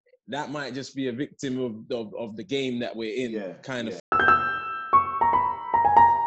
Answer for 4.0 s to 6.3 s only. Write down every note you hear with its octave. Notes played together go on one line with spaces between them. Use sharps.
E6
G6
E6
C#6
A#5
B5
A#5
G#5
A#5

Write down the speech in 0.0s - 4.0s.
that might just be a victim of of, of the game that we're in, Yeah, kind of yeah.